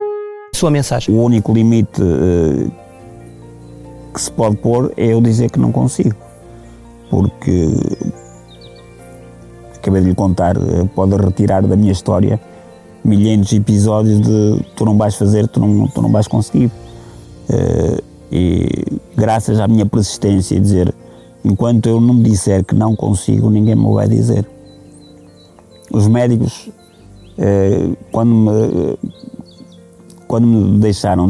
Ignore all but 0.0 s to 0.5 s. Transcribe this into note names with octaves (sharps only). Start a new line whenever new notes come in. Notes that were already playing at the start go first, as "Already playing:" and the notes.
Already playing: G#4